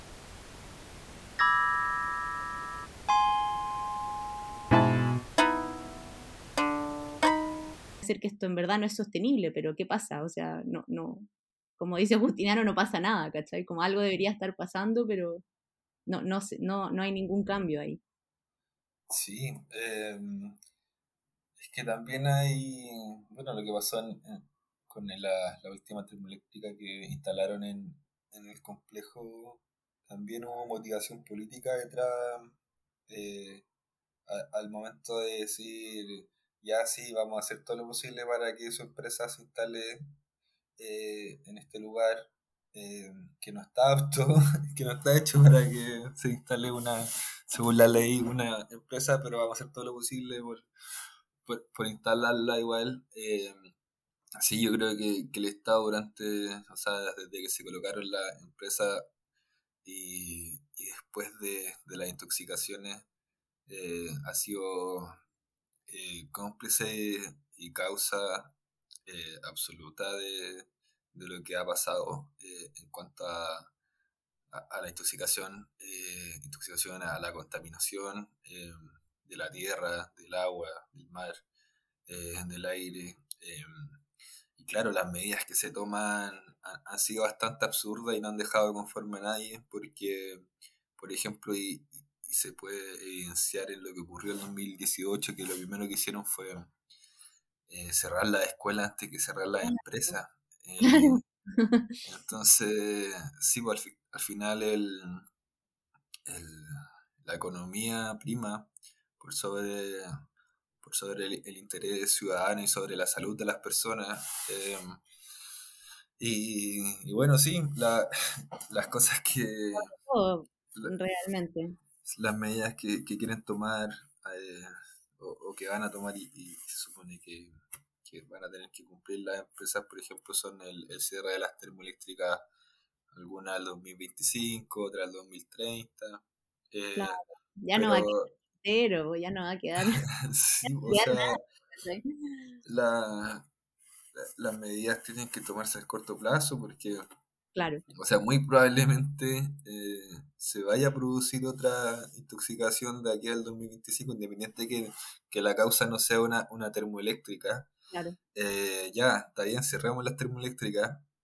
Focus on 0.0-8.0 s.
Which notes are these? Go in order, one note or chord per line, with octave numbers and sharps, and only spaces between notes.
B5 D6 E6 G#6 A#6
G#5 C6
G#2 B2 E4 A5
B3 D#4 E4
D3
D#4 C#5 B5